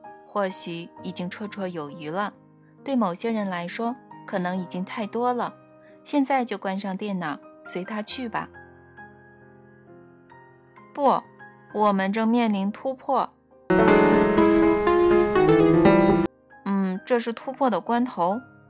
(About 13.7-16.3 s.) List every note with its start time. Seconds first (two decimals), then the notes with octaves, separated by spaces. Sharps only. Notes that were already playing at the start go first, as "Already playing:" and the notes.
Already playing: E3 F#3
13.79 A3
13.88 G#3 D4
14.13 G#3
14.37 G#3 E4
14.62 G#3
14.87 F4
15.11 G#3
15.35 D#3 F#4
15.48 E3 A4
15.60 E3 G#4
15.73 F3
15.85 G3
16.09 G3